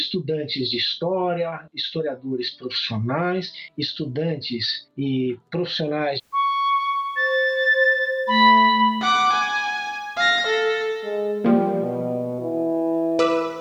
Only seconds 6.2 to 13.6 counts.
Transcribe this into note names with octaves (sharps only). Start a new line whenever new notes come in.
C#6
C5 A6
A3 B5
F#5 D6
G#5
F5 A#6
A4
G#3
F3 G3 A#3
B2
E3
B4 D6 E6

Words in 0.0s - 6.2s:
estudantes de história, historiadores profissionais, estudantes e profissionais